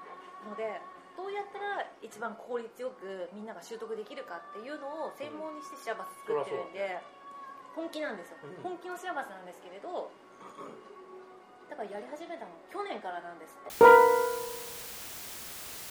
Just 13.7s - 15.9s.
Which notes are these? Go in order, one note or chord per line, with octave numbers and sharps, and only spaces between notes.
A#4 B4 B5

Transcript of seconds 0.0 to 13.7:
のでどうやったら一番効率よくみんなが習得できるかっていうのを専門にしてシラバス作ってるんで、本気なんですよ、うん。本気のシラバスなんですけれどだからやり始めたの去年からなんですって。